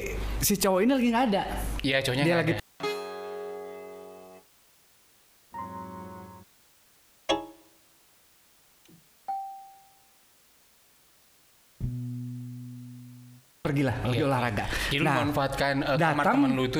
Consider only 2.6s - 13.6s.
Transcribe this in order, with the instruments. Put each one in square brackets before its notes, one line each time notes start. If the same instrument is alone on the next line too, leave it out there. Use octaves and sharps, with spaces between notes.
[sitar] F#2 G#4
[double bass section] F2 G#2 F#3 [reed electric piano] A#5 C6
[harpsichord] D#4 E4 G#4 C#5 G#5 A5
[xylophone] G5
[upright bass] B2 B3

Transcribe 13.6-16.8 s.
pergi lah, lagi Iya. olahraga. Jadi lu memanfaatkan, eh, kamar datang, temen lu itu.